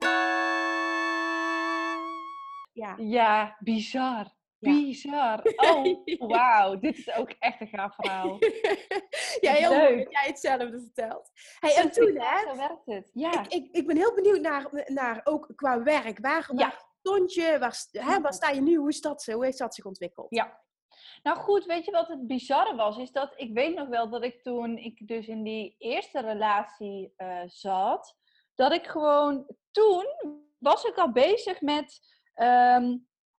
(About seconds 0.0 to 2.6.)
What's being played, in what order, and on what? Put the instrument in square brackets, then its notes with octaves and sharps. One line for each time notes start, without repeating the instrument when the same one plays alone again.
[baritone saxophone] E4 [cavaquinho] C#5 F#5 [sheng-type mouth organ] A5 [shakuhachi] C#6